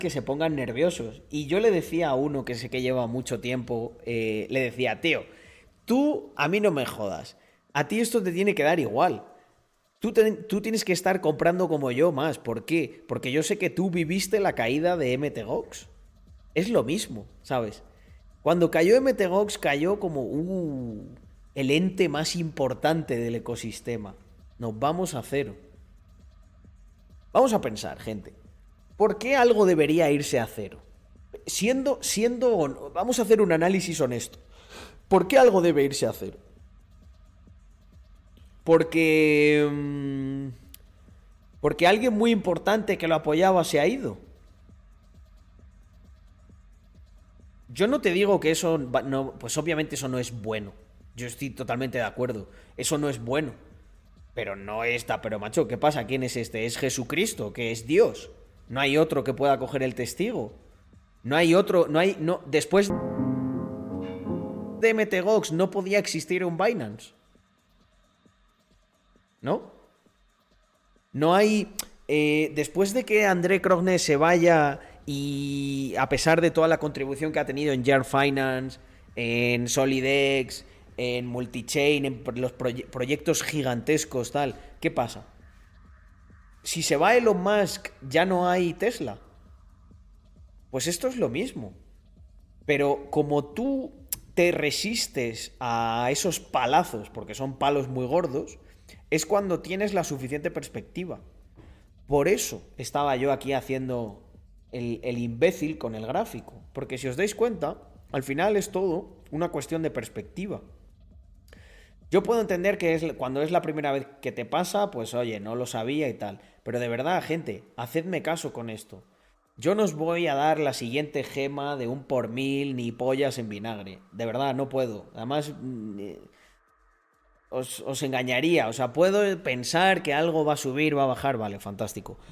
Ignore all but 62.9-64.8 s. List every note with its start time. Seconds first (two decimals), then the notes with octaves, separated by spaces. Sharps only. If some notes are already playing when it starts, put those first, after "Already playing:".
Already playing: C3 F3 G#3
63.18 C3
63.54 F3 G#3
63.90 F#2
64.26 F3 G#3